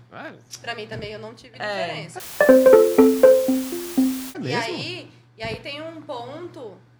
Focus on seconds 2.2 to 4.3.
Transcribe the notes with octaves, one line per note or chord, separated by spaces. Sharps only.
D5
C4 C5
C5
F4 A4
C4 A4
A4 C5
C4
F4
C4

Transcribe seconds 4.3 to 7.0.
É e, mesmo? aí, e aí tem um ponto